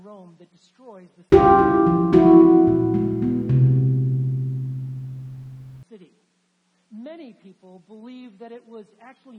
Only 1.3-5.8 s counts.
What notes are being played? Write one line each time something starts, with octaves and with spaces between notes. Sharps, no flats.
C#4 F4 G4
E4
F3
G#3 E4 F#4
C4
A#2
G#3
B3
C3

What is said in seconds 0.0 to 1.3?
Rome that destroys the